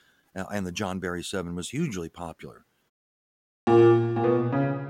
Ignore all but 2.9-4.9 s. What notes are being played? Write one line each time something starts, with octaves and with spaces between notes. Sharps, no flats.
A#2
A#2
B2
C#3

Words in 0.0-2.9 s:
uh, and the John Barry Seven was hugely popular.